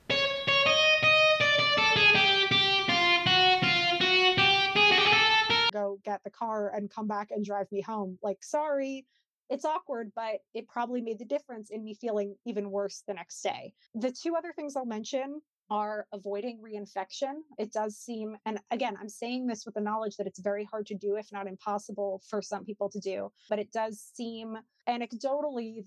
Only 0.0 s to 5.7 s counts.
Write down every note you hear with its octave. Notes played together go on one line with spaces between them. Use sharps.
C#5
C#5
D#5
D#5
D5
D5
A4
G#4
G4
G4
F4
F#4
F4
F#4
G4
G#4
F#4
G4
G#4
A4
A#4